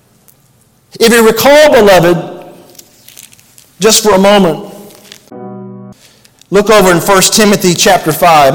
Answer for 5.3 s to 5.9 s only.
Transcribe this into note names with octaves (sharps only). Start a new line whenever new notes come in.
B2 G3 B3 F#4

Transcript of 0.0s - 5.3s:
If you recall, beloved, just for a moment,